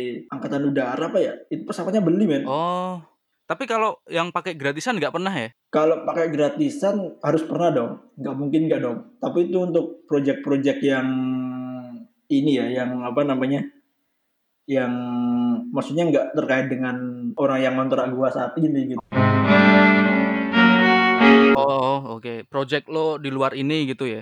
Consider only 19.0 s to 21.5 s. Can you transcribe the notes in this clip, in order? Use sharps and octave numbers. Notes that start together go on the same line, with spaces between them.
G#2 C3 C4
G3 A3 D4
C#4
F#3 A#3 A#4
F#4
A#3 C#4 G#4